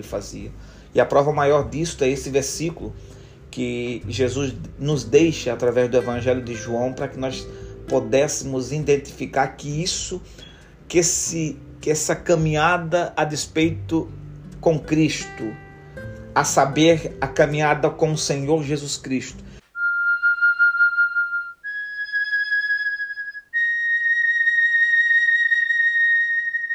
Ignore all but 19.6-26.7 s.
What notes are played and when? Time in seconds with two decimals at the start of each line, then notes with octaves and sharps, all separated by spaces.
19.75 F6
21.64 G#6
23.54 A#6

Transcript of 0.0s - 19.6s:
fazia. E a prova maior disso é esse versículo que Jesus nos deixa através do Evangelho de João para que nós pudéssemos identificar que isso, que, esse, que essa caminhada a despeito com Cristo, a saber, a caminhada com o Senhor Jesus Cristo.